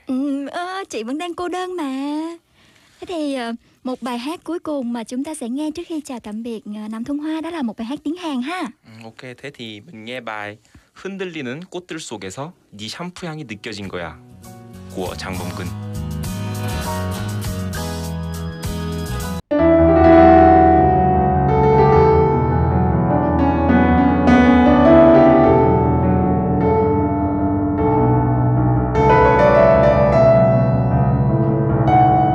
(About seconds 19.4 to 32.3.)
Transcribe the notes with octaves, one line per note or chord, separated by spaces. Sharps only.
D4
E2 E4
E2
G4
E2 F#4
E4
F#3 F#4
D3
D3
C#2
F#3
C#2
C#2
A4
C#2
A4
C#2
G4
E2 A4
E2
B2
E2
F#3
E2
E2 D4
E2
C#4
E2
F#3 B3
E2
C#4
D3
D2 B3
D2 C#4
D2 D4
D2 E4
C#3
G4
C#3
E1 A4
F#3
D3
F#3
E1
D3
G2 A4
G2
G2
G1
G2
G2
B1 A4
B2
B1
B1
B1
B1
C#2 A4
C#2 B4
C#5
F#3 D5
F#3 E5
C#2
D5
C#2
B2 E5
F#3
B2
C#2
C#2
C#2
A2
A2
B1
B1 F#5
B1